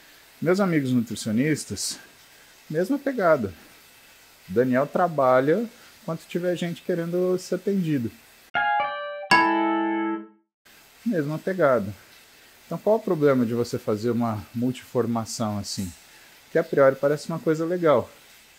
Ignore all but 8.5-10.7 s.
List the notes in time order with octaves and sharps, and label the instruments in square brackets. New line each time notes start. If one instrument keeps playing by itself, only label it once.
[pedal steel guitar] F5 G#5
D5 G5
[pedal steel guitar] G#3 E4 A4 [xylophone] G5 B5 G#6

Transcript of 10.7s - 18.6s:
Mesma pegada. Então qual o problema de você fazer uma multiformação assim? Que a priori parece uma coisa legal.